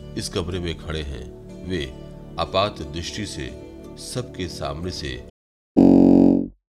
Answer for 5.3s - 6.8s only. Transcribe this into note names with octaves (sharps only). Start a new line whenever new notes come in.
F#1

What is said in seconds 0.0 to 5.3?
इस कमरे में खड़े हैं, वे आपात दृष्टि से सबके सामने से